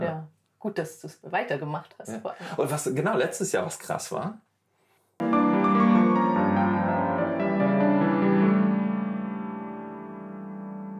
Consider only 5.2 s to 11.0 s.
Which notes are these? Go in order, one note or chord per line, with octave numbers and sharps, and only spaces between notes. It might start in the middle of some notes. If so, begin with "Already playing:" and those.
Already playing: E3 G3 A#3 D5 F5
D4 D6
G3
D6
A#3
C#6
F3 C#6
C#4 A#5
G2 A5
F4 G5
F3
E5
C#4
E3 D5
G3 E5
C#3 D5
D4
E3
G3
A3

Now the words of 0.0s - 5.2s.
ja. Gut, dass du es weitergemacht hast. Ja. Und was genau letztes Jahr was krass war,